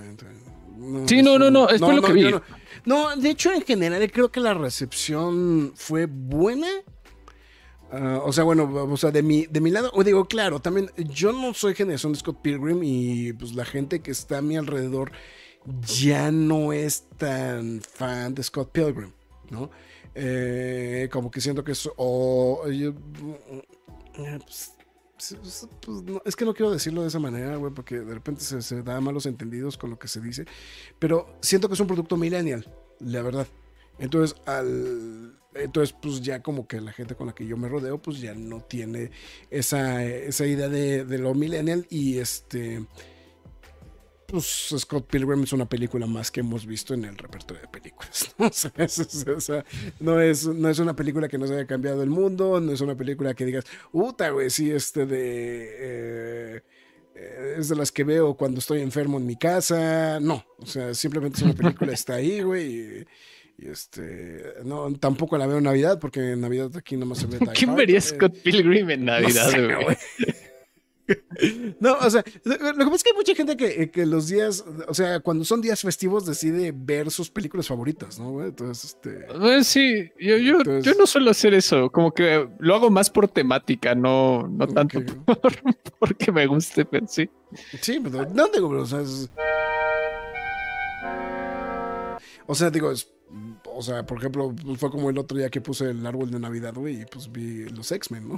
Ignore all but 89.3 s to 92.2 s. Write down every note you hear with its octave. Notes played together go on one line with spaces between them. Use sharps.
A#4 D#5 G5
F#5 G5
F#3 A#3 C4